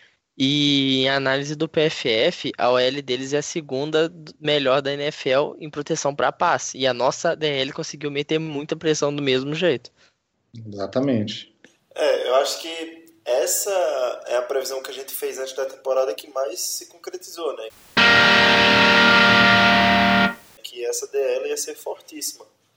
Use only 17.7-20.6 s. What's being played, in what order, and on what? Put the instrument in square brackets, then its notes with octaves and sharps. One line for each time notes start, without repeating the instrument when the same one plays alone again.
[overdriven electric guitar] G3 A#3